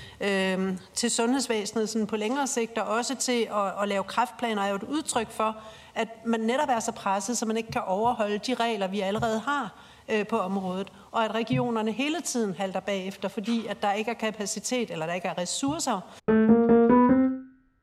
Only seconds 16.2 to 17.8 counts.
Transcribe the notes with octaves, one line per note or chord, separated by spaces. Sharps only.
A3
A#3
A#3
B3
C4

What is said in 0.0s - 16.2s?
øh, til sundhedsvæsenet sådan på længere sigt, og også til at, at lave kræftplaner, er jo et udtryk for, at man netop er så presset, så man ikke kan overholde de regler, vi allerede har øh, på området, og at regionerne hele tiden halter bagefter, fordi at der ikke er kapacitet eller der ikke er ressourcer